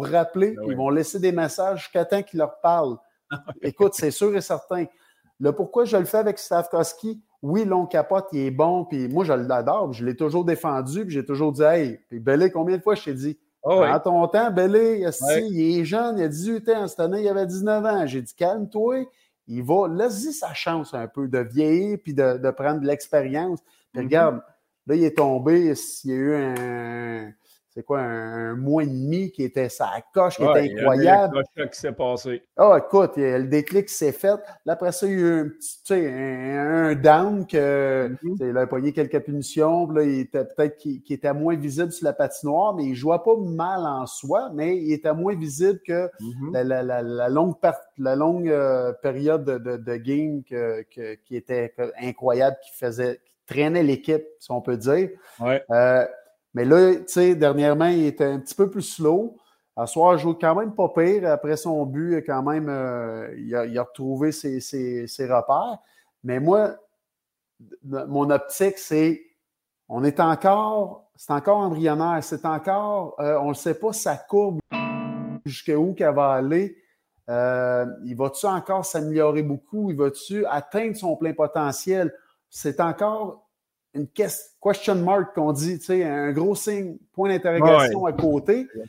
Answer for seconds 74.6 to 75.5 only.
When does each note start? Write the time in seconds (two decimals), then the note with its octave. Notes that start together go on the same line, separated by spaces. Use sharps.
74.72 C#2 D3 A#3 E5 A5 B5